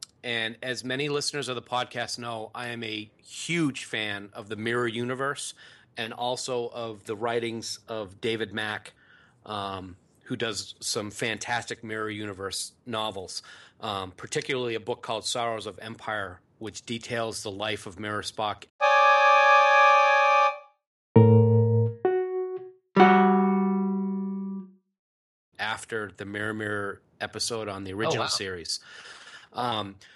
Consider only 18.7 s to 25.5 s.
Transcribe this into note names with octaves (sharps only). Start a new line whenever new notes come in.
C#5 D5 G5 G#5 D6 D#6
A2 A#4
F#4
G3 F#4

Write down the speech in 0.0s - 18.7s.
and as many listeners of the podcast know, I am a huge fan of the Mirror Universe and also of the writings of David Mack, um, who does some fantastic Mirror Universe novels, um, particularly a book called Sorrows of Empire, which details the life of Mirror Spock